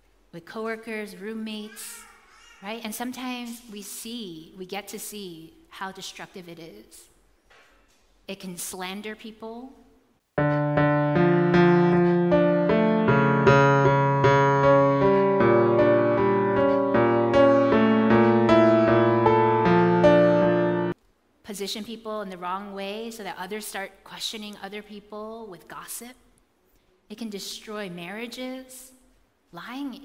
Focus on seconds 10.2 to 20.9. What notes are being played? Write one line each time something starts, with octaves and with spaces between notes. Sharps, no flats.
D3
D3
F3
F3
F3
D4
A3
C#3
C#3
C#3
C#3
C#4
G3
A#2
D4
G3
C#4
A#2
C#4
A3
A#2
E4
A#2
A4
F3
D4
F3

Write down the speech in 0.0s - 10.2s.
with coworkers, roommates, right? And sometimes we see, we get to see how destructive it is. It can slander people,